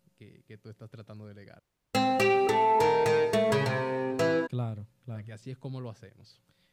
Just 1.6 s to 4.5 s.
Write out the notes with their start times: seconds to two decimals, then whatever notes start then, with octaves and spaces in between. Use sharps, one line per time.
1.95 C4
2.20 G4
2.49 A3
2.80 D#3
3.06 D#3
3.33 A3
3.52 C#3
3.66 C3
4.19 E3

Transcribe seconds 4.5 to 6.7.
Claro, O sea, claro. que así es como lo hacemos.